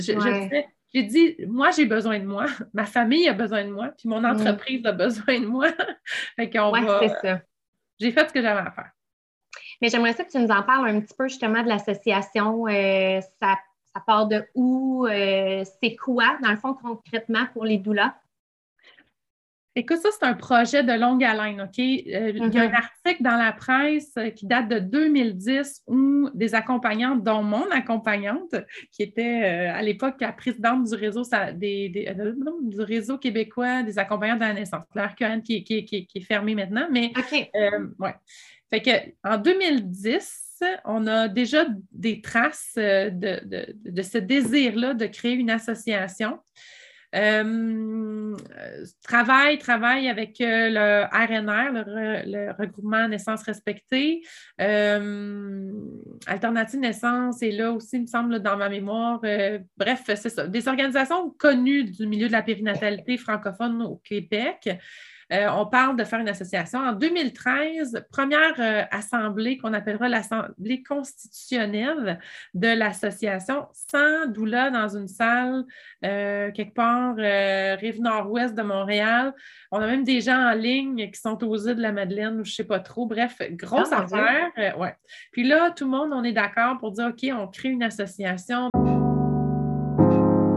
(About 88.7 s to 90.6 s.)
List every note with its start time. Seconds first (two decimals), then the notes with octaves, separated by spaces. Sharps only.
88.74 D2 D3 G3 B3
89.98 G#2 F3 C4 D#4